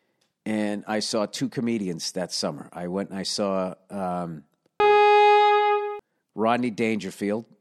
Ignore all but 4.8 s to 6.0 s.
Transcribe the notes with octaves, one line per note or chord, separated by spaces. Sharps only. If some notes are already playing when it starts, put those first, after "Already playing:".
Already playing: G#4